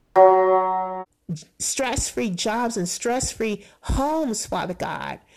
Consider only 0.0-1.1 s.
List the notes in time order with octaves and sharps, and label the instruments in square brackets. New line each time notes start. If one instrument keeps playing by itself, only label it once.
[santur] F#3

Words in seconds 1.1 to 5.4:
stress free jobs and stress free homes, Father God.